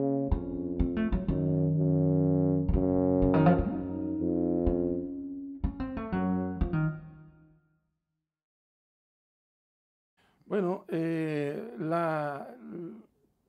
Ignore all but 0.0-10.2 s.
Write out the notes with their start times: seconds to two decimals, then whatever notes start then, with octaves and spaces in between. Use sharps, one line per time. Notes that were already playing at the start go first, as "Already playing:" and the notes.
Already playing: C#3 A#3
0.31 F2 C#4
0.79 C4
0.96 A3
1.12 F#3
1.28 F#2 D#3
1.77 F#2
2.69 D#3
2.73 F#2 C#3
3.22 C#3
3.34 D#3
3.46 F3
3.58 F#3
3.70 F#2 D#4
4.19 F2
4.66 C#4
5.64 C#4
5.80 C4
5.97 A3
6.12 F#2 F#3
6.61 F3
6.73 D#3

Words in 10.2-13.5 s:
Bueno, eh, la,